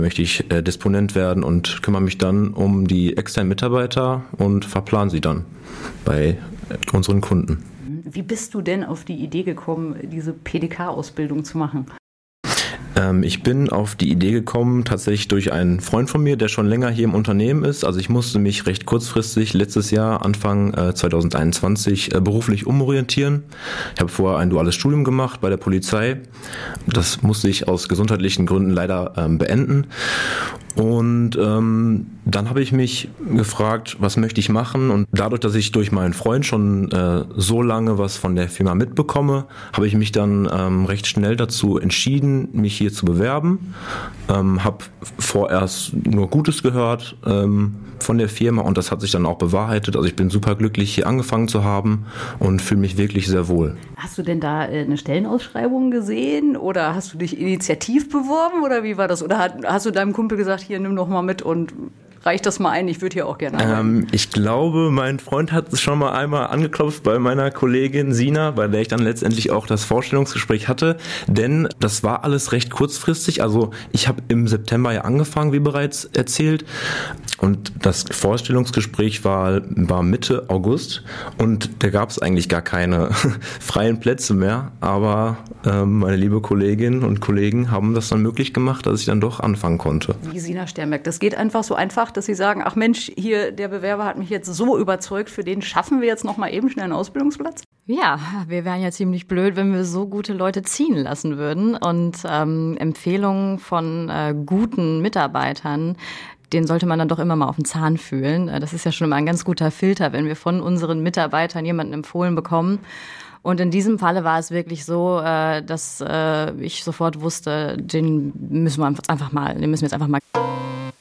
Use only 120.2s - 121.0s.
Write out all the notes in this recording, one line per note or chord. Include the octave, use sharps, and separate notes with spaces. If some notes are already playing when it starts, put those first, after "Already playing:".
C3 A#3 D4 A#4 B4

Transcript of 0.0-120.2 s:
möchte ich äh, Disponent werden und kümmere mich dann um die externen Mitarbeiter und verplan sie dann bei äh, unseren Kunden. Wie bist du denn auf die Idee gekommen, diese PDK-Ausbildung zu machen? Ähm, ich bin auf die Idee gekommen, tatsächlich durch einen Freund von mir, der schon länger hier im Unternehmen ist. Also ich musste mich recht kurzfristig letztes Jahr, Anfang äh, 2021, äh, beruflich umorientieren. Ich habe vorher ein duales Studium gemacht bei der Polizei. Das musste ich aus gesundheitlichen Gründen leider ähm, beenden. Und ähm, dann habe ich mich gefragt, was möchte ich machen? Und dadurch, dass ich durch meinen Freund schon äh, so lange was von der Firma mitbekomme, habe ich mich dann ähm, recht schnell dazu entschieden, mich hier zu bewerben. Ähm, habe vorerst nur Gutes gehört ähm, von der Firma und das hat sich dann auch bewahrheitet. Also ich bin super glücklich, hier angefangen zu haben und fühle mich wirklich sehr wohl. Hast du denn da äh, eine Stellenausschreibung gesehen oder hast du dich initiativ beworben oder wie war das? Oder hast du deinem Kumpel gesagt, hier nimm doch mal mit und reicht das mal ein, ich würde hier auch gerne ähm, ich glaube, mein Freund hat es schon mal einmal angeklopft bei meiner Kollegin Sina, bei der ich dann letztendlich auch das Vorstellungsgespräch hatte, denn das war alles recht kurzfristig. Also ich habe im September ja angefangen, wie bereits erzählt, und das Vorstellungsgespräch war, war Mitte August. Und da gab es eigentlich gar keine freien Plätze mehr, aber äh, meine liebe Kolleginnen und Kollegen haben das dann möglich gemacht, dass ich dann doch anfangen konnte. Wie Sina Sternberg, das geht einfach so einfach dass Sie sagen, ach Mensch, hier der Bewerber hat mich jetzt so überzeugt, für den schaffen wir jetzt noch mal eben schnell einen Ausbildungsplatz? Ja, wir wären ja ziemlich blöd, wenn wir so gute Leute ziehen lassen würden. Und ähm, Empfehlungen von äh, guten Mitarbeitern, den sollte man dann doch immer mal auf den Zahn fühlen. Äh, das ist ja schon immer ein ganz guter Filter, wenn wir von unseren Mitarbeitern jemanden empfohlen bekommen. Und in diesem Falle war es wirklich so, äh, dass äh, ich sofort wusste, den müssen wir einfach mal, den müssen wir jetzt einfach mal